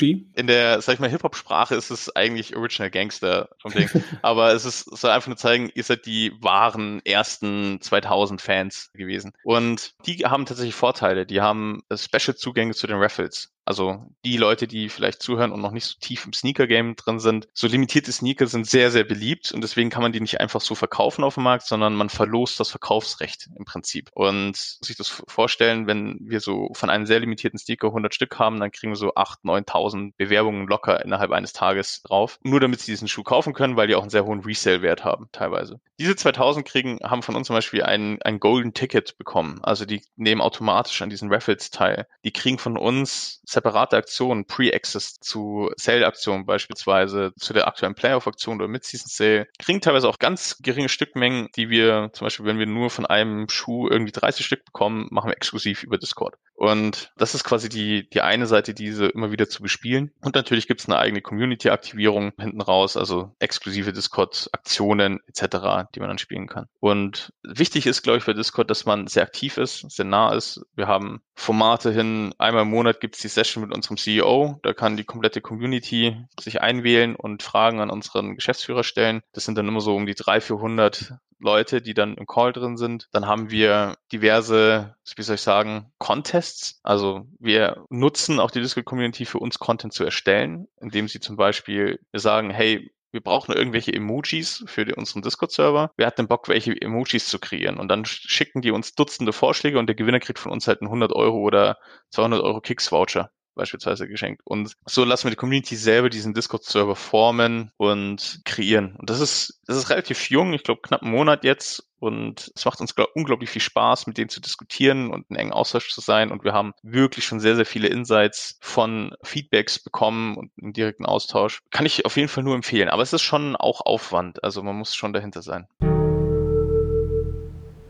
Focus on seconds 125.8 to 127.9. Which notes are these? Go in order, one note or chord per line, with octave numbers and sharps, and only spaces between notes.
E1 D#3 F#3 A4